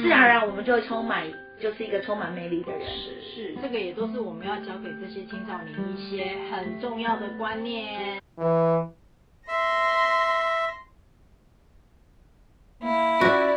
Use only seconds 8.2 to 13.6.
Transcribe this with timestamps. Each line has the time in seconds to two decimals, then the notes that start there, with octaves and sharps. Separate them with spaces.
8.39 E3
9.48 E5 C6 A#6
12.83 A#3 E4
13.21 C#4 F#4 D5